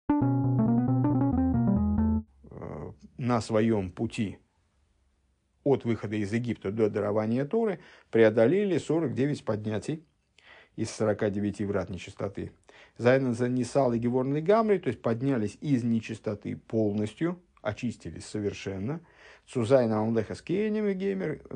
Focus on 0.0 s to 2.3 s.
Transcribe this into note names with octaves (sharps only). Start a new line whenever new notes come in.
D4
B2 C#4
B2
A3
B2 A#3
B3
B2 C4
D4
B2 C4
C#4
E2 B3
C4
B2 A#3
G3
E2 G#3
E2 A3